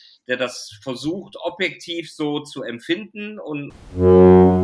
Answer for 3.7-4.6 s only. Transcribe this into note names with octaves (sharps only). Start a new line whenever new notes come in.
F#2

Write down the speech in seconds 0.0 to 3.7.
der das versucht, objektiv so zu empfinden und,